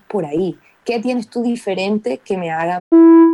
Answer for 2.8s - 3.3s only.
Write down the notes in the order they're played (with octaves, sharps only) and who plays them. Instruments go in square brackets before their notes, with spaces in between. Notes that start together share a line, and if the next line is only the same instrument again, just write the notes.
[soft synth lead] E4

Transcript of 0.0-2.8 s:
por ahí. ¿Qué tienes tú diferente que me haga a